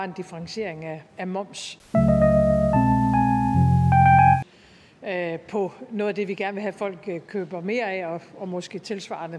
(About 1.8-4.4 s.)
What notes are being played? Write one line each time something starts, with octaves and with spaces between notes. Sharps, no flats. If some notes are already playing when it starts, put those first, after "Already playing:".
C#2 C#3 F#3 A3 E5
D#5
D#5
C2 B2 G#3 C4 A5
G#5
F2 C3 F3
G5
G5
G#5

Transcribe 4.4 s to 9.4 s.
øh, Øh, på noget af det, vi gerne vil have, folk øh, køber mere af, og, og måske tilsvarende